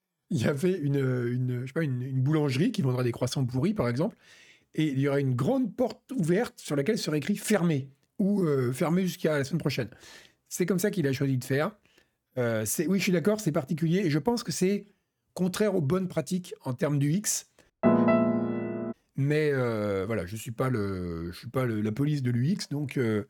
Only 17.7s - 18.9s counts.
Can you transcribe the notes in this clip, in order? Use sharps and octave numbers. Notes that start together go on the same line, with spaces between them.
A#2 F3 G#3 B3 E5
E5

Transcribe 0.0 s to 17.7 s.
il y avait une, une, je sais pas, une, boulangerie qui vendra des croissants pourris, par exemple, et il y aurait une grande porte ouverte sur laquelle serait écrit fermé ou euh, fermé jusqu'à la semaine prochaine. C'est comme ça qu'il a choisi de faire. Euh, oui, je suis d'accord, c'est particulier et je pense que c'est contraire aux bonnes pratiques en termes du X.